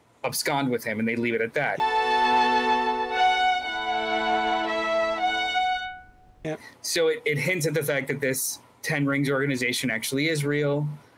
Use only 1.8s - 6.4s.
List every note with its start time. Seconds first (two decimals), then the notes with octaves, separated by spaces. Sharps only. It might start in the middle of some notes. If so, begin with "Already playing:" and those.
Already playing: B3 F#4 A4 A5
3.13 F#5
3.64 A3 E4 A4 F#5
4.67 E5
5.18 F#5